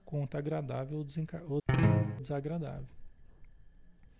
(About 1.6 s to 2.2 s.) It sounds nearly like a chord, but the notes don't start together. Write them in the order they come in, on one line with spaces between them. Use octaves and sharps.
C3 D#3 E3 G#2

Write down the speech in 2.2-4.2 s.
desagradável.